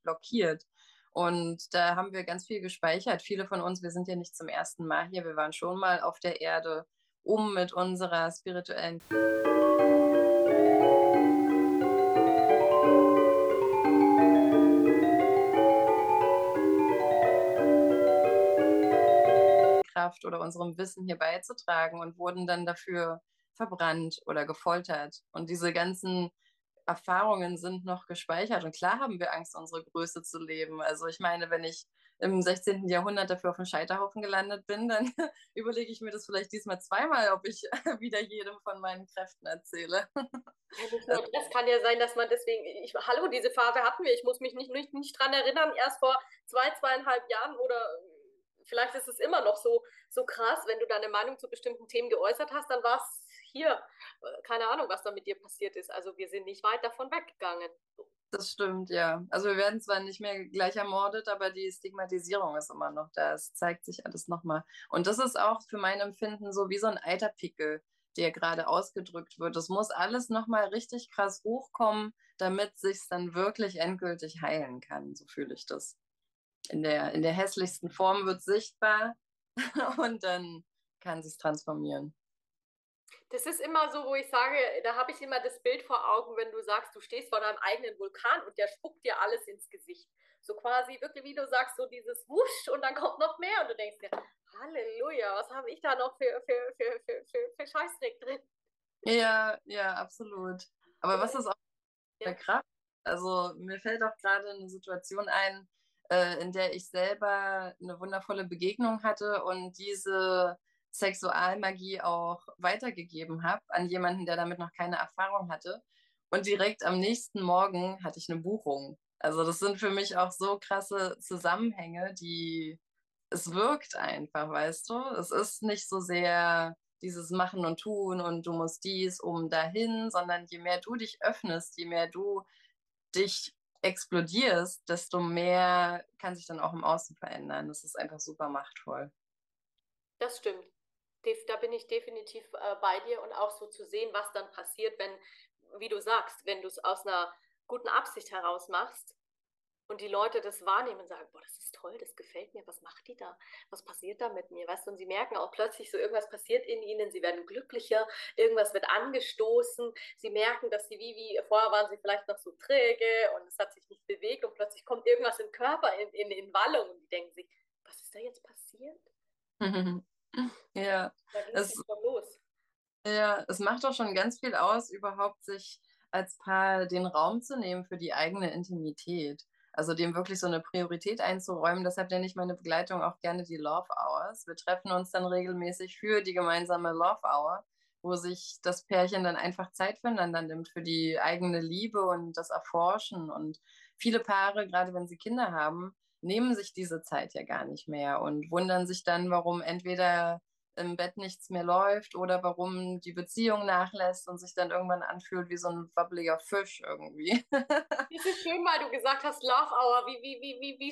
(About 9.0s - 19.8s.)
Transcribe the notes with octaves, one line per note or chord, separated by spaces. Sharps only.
E4 A4 C#5 G6
D#4 F#4 A#4 D5 D6
C#6
D4 F#4 A#4 D5 G5
F4 A#4 D5
D#4 G#4 C5 E5
F5
F#5
G5
F4 A#4 C#5 G#5
G5
F#5
D4 F#4 A#4 G5
D4 F#4 A#4
G4 C5 F#5
F#5
E4 A4 C5 F#5
F5
F#5
F#4 A4 D5 G5
A#5
C6
D4 G4 A#4 C#5
F#4 A4 C#5
G4 C5
A#5
A5
D4 G4 A#4 G5
G#5
D4 F#4 A#4 E5
D#5
D4 F4 A4 D#5
D#4 F#4 A#4
F5
G4 C5 F#5
G5
E4 A4 C#5 G#5
G5
F#4 A4 C5 A5
G#5
A5
F#4 A#4 C#5 B5
D#4 G4 C5
A5
F#4 A#4 D5 A#5
F#5
F5
F#4 A#4 C#5 E5
D4 F#4 A#4 D5
F#4 B4 D5
F#5
G4 A#4 D5
D#4 G#4 C5
F#5
F#4 A#4 D5 F5
F5
G4 A#4 D5 F#5
F#5
F5
G4 C5 F#5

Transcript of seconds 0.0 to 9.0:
blockiert. Und da haben wir ganz viel gespeichert. Viele von uns, wir sind ja nicht zum ersten Mal hier, wir waren schon mal auf der Erde um mit unserer spirituellen